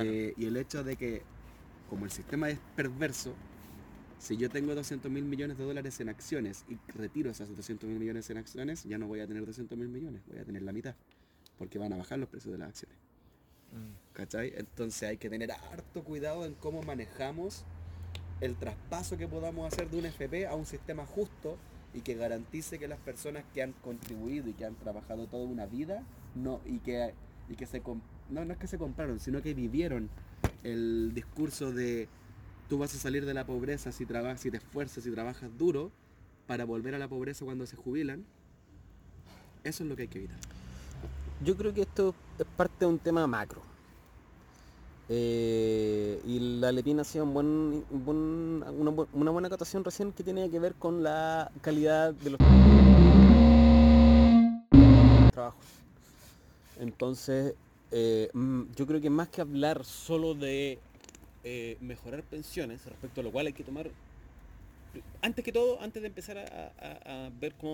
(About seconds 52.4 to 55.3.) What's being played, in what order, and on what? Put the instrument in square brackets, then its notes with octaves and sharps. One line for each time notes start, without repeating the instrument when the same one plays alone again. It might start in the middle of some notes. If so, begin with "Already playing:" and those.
Already playing: [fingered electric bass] C#2 C3
G3
G#3
G3
F3
G3
A#3
C2 A#2 C#4
C4
C4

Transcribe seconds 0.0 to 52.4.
Eh, y el hecho de que, como el sistema es perverso, si yo tengo 200 mil millones de dólares en acciones y retiro esos 200 mil millones en acciones, ya no voy a tener 200 mil millones, voy a tener la mitad, porque van a bajar los precios de las acciones. Mm. ¿Cachai? Entonces hay que tener harto cuidado en cómo manejamos el traspaso que podamos hacer de un FP a un sistema justo y que garantice que las personas que han contribuido y que han trabajado toda una vida no y que y que se no, no es que se compraron, sino que vivieron el discurso de tú vas a salir de la pobreza si trabajas, si te esfuerzas, si trabajas duro para volver a la pobreza cuando se jubilan. Eso es lo que hay que evitar. Yo creo que esto es parte de un tema macro. Eh, y la Lepina hacía un una, bu- una buena acotación recién que tiene que ver con la calidad de los